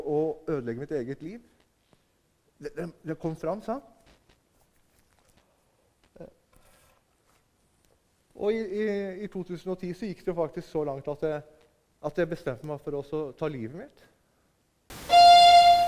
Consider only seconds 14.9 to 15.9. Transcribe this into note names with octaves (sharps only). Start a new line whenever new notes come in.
F5